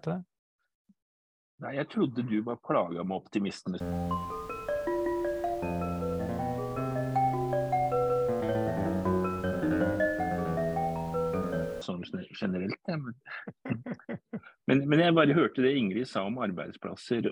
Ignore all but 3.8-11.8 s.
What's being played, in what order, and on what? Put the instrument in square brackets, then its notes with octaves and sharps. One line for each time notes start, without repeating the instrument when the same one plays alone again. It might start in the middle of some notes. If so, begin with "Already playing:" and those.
Already playing: [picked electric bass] F2
[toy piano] G5
C6
A4
A#4
D5
F4
F4
D5
F5
[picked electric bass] F2 [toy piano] A5
[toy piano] A#4
B4
[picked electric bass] A2 [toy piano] D#5
[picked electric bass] A#2
[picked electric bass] B2 [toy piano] G5
[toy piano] G#4
[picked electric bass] C3 [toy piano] A#4
[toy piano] D#5
G5
F#4
D5
F#5
B4
B4
[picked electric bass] A#2 [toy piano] A4
[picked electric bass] A2
[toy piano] C#5
[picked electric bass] A2
[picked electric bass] E2 [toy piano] E5
[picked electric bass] G2
[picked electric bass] F#2 [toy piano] E4
[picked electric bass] F#2 [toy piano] F#4
[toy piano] A#4
[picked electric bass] F#2 [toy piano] C#5
[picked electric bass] F2
[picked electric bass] E2 [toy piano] D#4
[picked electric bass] F2
[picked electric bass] G2 [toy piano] C5
[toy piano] D#5
[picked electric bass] F2 [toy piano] F#5
[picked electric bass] F2
[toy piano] G#4
[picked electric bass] E2
[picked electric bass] E2 [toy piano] E5
[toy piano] G5
A#5
B4
[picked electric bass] F#2 [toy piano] A4
[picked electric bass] F2
[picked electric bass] E2 [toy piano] C#5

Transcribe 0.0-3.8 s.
du det? Nei, jeg trodde du var plaga med optimisme